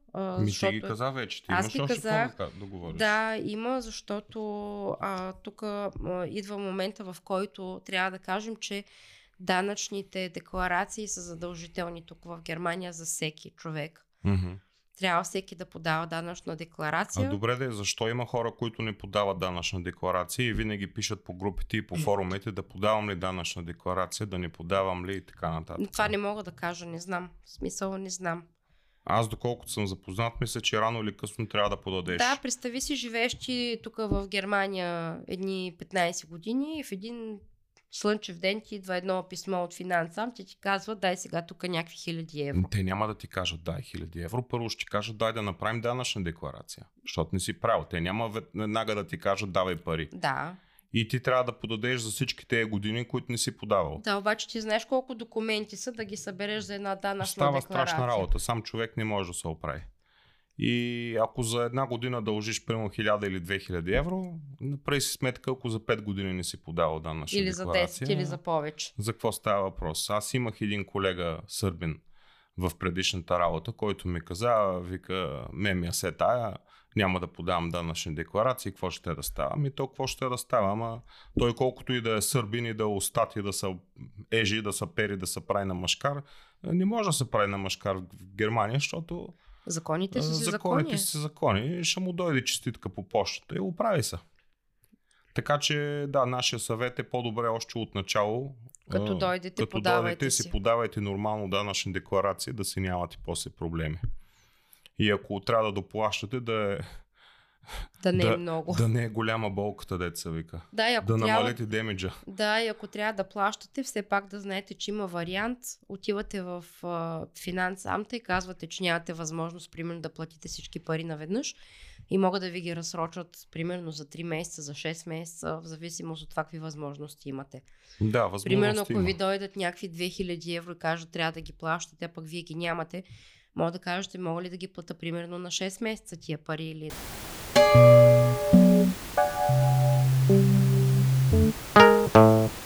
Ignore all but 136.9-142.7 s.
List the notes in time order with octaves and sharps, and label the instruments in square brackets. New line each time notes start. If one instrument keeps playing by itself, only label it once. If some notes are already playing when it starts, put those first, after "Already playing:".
[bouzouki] G#4 D5
[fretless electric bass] B2
F#3 B3
[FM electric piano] D5 F#5 G#5
[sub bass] C3
[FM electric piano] G3
[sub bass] F2 [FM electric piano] D3 A3
[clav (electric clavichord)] G#3 A#4
A2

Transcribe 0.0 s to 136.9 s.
А, Ми защото... ги каза вече. Ти Аз имаш още казах. да, говориш. Да, има, защото а, тук а, идва момента, в който трябва да кажем, че данъчните декларации са задължителни тук в Германия за всеки човек. Трябва всеки да подава данъчна декларация. А добре де, защо има хора, които не подават данъчна декларация и винаги пишат по групите и по форумите да подавам ли данъчна декларация, да не подавам ли и така нататък. Това не мога да кажа, не знам. В смисъл не знам. Аз доколкото съм запознат, мисля, че рано или късно трябва да подадеш. Да, представи си, живееш ти тук в Германия едни 15 години и в един слънчев ден ти идва едно писмо от финанса, ти ти казва, дай сега тук някакви хиляди евро. Те няма да ти кажат дай хиляди евро, първо ще ти кажат дай да направим данъчна декларация, защото не си правил. Те няма веднага да ти кажат давай пари. Да, И ти трябва да подадеш за всички тези години, които не си подавал. Да, обаче ти знаеш колко документи са да ги събереш за една данъчна Става декларация. страшна работа. Сам човек не може да се оправи. И ако за една година дължиш примерно 1000 или 2000 евро, направи си сметка, ако за 5 години не си подавал данъчна Или за декларация. 10, или за повече. За какво става въпрос? Аз имах един колега сърбин в предишната работа, който ми каза, вика, ме ми се тая, няма да подавам данъчни декларации, какво ще да става? Ами то какво ще да става? Ама той колкото и да е сърбин и да е устати, да са ежи, да са пери, да се прави на машкар, не може да се прави на машкар в Германия, защото Законите си законите закони. си закони. Ще му дойде честитка по почтата и оправи се. Така че, да, нашия съвет е по-добре още от начало. Като дойдете, като подавайте дойдете, си. си подавайте нормално данъчни декларации, да си нямате после проблеми. И ако трябва да доплащате, да, е, Да не да, е много. да не е голяма болката, деца вика. Да, и ако Да трябва, намалите демиджа. да, и ако трябва да плащате, все пак да знаете, че има вариант. Отивате в финансамта и казвате, че нямате възможност, примерно, да платите всички пари наведнъж и могат да ви ги разсрочат, примерно, за 3 месеца, за 6 месеца, в зависимост от това какви възможности имате. Да, възможност Примерно, ако има. ви дойдат някакви 2000 евро и кажат, трябва да ги плащате, а пък вие ги нямате, може да кажете, мога ли да ги плата примерно на 6 месеца тия пари или